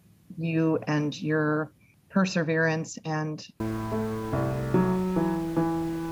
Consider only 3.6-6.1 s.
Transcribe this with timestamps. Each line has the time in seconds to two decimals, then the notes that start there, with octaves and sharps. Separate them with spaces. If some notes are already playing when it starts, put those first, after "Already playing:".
Already playing: A2
3.92 A3
4.33 C2
4.74 F#3
5.16 E3
5.57 E3